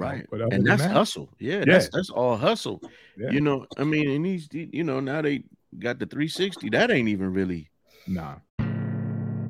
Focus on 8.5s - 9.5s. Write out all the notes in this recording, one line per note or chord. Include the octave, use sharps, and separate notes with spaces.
A2 C#3 F3